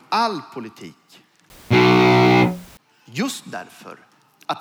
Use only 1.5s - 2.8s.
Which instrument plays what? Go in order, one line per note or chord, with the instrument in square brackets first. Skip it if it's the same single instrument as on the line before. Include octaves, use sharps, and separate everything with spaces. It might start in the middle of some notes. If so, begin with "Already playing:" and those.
[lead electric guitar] B2 F#3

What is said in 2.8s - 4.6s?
Just därför att